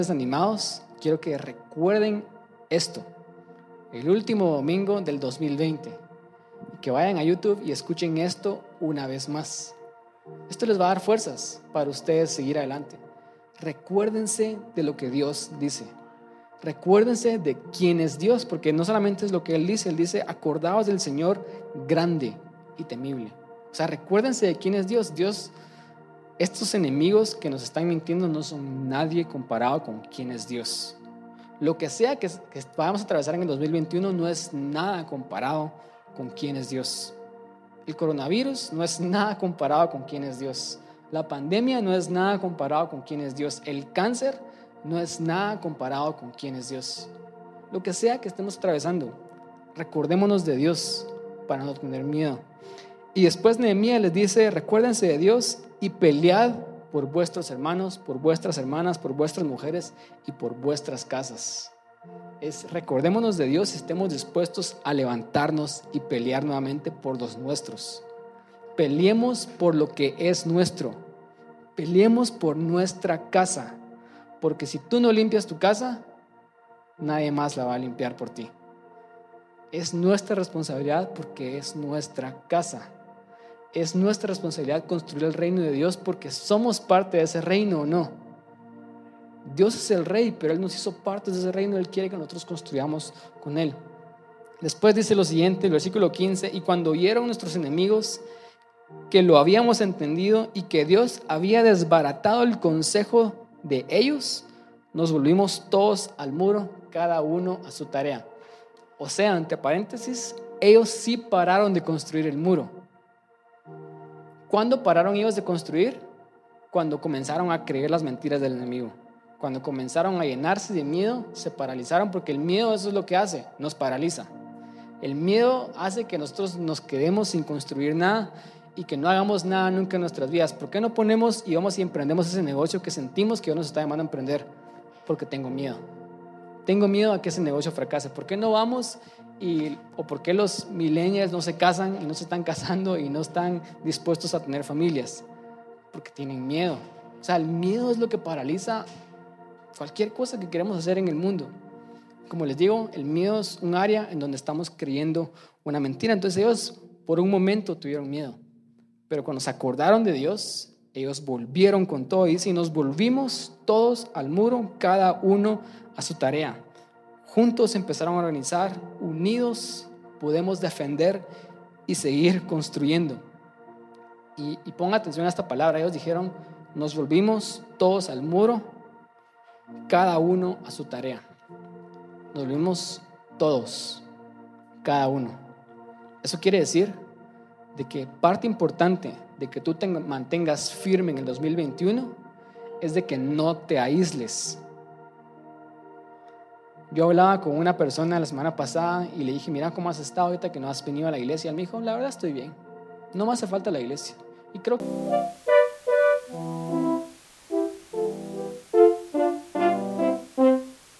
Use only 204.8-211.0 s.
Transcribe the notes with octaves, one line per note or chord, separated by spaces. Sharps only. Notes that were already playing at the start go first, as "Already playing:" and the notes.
Already playing: E3 G3 C4
D5 F5
B4 D5
B4 D5
E3 B3
C4 E4
E4 G4
E3 G3 B3 F4 A4
G4 B4
F4 A4
D4 F4
B2 G3 B3 D4 F4
C4 E4
C4